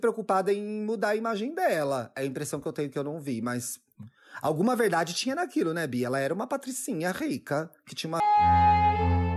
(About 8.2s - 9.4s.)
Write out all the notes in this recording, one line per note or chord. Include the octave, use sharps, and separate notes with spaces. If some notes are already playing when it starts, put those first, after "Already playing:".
Already playing: G#4
F2
F2 A4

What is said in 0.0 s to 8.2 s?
preocupada em mudar a imagem dela. É a impressão que eu tenho que eu não vi, mas. Alguma verdade tinha naquilo, né, Bia? Ela era uma patricinha rica, que tinha uma